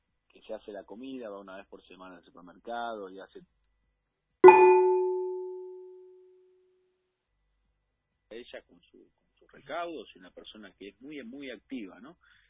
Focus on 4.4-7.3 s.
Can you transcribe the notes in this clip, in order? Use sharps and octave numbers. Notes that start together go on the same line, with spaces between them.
F#4 A5